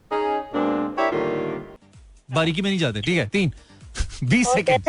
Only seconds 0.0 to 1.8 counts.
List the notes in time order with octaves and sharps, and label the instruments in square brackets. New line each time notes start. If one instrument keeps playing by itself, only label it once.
[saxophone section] C#4 D#4 G#4
B2 G#3 A#3 C4 D4
E4 G4 A#4 C#5 D5 E5
A2 D3 D#3 G3 A#3 F4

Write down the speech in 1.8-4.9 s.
बारीकी में नहीं जाते ठीक है? तीन. बीस सेकेंड.